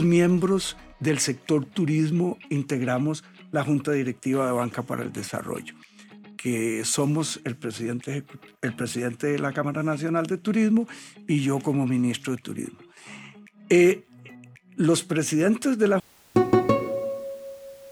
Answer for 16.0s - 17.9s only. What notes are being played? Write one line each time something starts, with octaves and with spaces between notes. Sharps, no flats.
F#4
F#4
C#5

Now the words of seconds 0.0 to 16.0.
miembros del sector turismo integramos la Junta Directiva de Banca para el Desarrollo, que somos el presidente, el presidente de la Cámara Nacional de Turismo y yo como ministro de Turismo. Eh, los presidentes de la